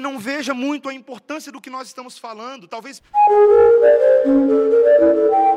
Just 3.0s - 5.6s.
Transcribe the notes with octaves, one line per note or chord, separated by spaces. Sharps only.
G#5
G#4
A#4
D5
C5
C#4
A4
A#4
D5
E4
A4
G5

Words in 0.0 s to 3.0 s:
não veja muito a importância do que nós estamos falando. Talvez